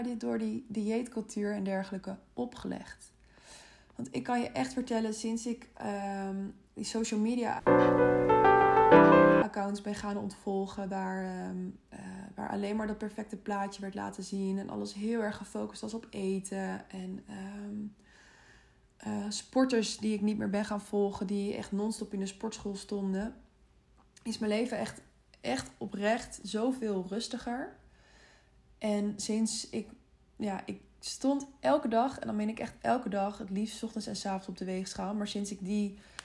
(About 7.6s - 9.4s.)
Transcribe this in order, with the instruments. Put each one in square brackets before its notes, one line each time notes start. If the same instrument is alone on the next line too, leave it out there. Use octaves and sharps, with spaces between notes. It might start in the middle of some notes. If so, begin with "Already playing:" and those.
[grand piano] B2 F#3 B3 D4 C5
B4
A4
G4
G4
A4
E3 G3 D4 B4
C5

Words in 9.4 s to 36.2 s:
accounts ben gaan ontvolgen, waar, um, uh, waar alleen maar dat perfecte plaatje werd laten zien en alles heel erg gefocust was op eten en um, eh, sporters die ik niet meer ben gaan volgen, die echt non-stop in de sportschool stonden, is mijn leven echt, echt oprecht zoveel rustiger. En sinds ik, ja, ik stond elke dag, en dan meen ik echt elke dag, het liefst ochtends en 's avonds op de weegschaal. Maar sinds ik die